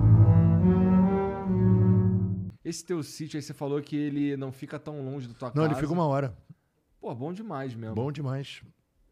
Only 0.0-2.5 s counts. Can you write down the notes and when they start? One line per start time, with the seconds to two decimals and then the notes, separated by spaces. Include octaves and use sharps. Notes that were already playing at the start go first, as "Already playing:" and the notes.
Already playing: A1 G2
0.19 E3
0.61 D#2 F#3
1.04 G3
1.46 A1 G2 F#3